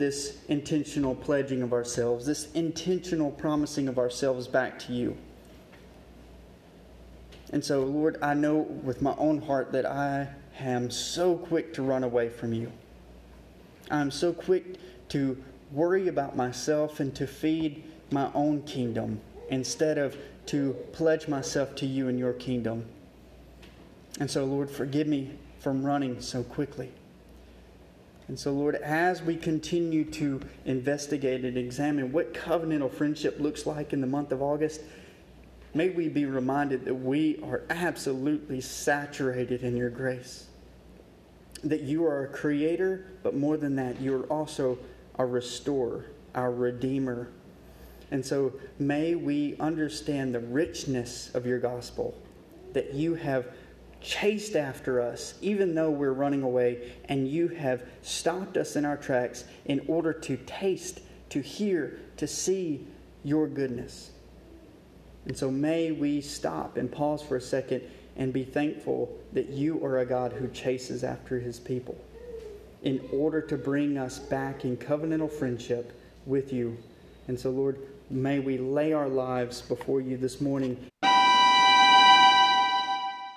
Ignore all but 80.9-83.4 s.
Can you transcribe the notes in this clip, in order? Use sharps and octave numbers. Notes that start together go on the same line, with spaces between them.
G5 B5